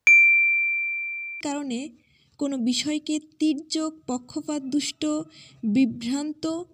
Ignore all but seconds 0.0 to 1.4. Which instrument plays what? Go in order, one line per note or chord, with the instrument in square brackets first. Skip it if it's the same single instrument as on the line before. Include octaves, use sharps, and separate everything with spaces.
[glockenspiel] D7